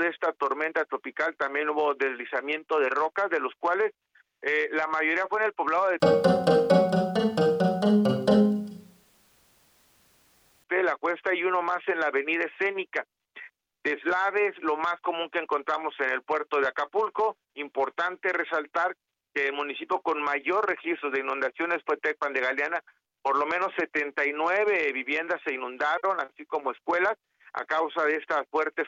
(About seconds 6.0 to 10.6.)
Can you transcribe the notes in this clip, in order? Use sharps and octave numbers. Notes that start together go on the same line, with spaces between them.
D#3 C#4
F#3 C4
D#3 C4
F#3 C#4
F#3
A3
D#3
F#3
G#3
C3
G#3 C4